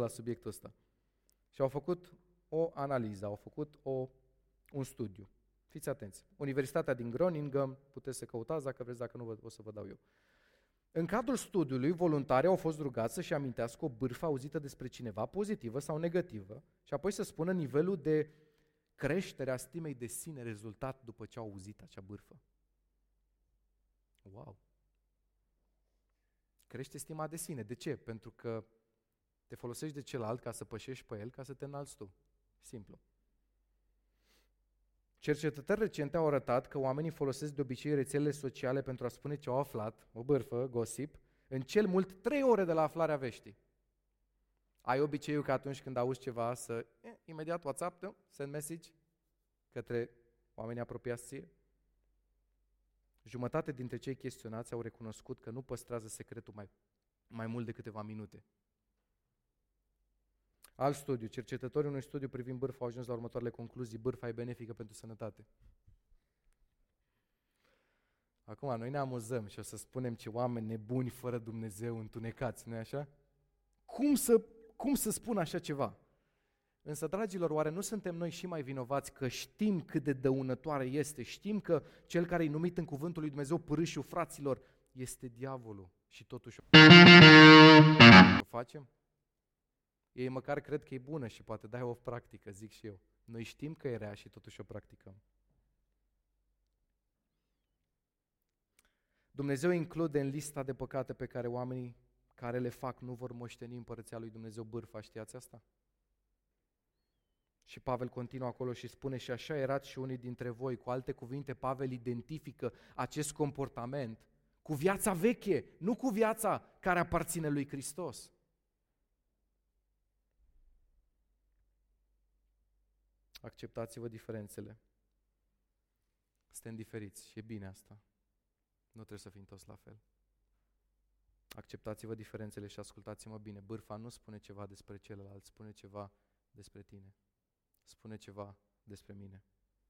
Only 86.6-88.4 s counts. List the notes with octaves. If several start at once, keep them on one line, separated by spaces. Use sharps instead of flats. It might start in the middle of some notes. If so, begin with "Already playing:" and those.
D#3
F3
F3
D#3
A#2
F#2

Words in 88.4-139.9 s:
o facem? Ei măcar cred că e bună și poate dai o practică, zic și eu. Noi știm că e rea și totuși o practicăm. Dumnezeu include în lista de păcate pe care oamenii care le fac nu vor moșteni împărăția lui Dumnezeu bârfa, știați asta? Și Pavel continuă acolo și spune, și așa erați și unii dintre voi. Cu alte cuvinte, Pavel identifică acest comportament cu viața veche, nu cu viața care aparține lui Hristos. Acceptați-vă diferențele. Suntem diferiți și e bine asta. Nu trebuie să fim toți la fel. Acceptați-vă diferențele și ascultați-mă bine. Bârfa nu spune ceva despre celălalt, spune ceva despre tine. Spune ceva despre mine.